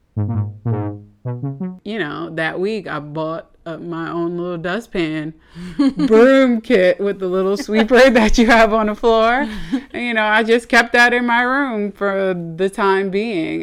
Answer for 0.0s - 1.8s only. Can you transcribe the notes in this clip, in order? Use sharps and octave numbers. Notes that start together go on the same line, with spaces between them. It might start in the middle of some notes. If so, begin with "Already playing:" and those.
G#2
A#2
G#2
A#2
G#2
B2
C#3
F#3